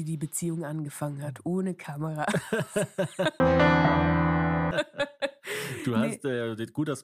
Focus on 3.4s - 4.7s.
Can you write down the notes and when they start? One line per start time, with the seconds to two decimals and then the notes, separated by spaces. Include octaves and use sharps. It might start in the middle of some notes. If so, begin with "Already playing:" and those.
Already playing: E2 C4
3.59 D3 D4
3.85 E2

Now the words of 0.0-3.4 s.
die Beziehung angefangen hat, ohne Kamera.